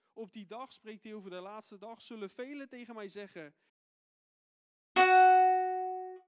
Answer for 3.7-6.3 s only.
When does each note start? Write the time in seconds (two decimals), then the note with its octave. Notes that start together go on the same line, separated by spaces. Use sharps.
4.96 F#4 F#5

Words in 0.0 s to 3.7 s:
Op die dag, spreekt hij over de laatste dag, zullen velen tegen mij zeggen: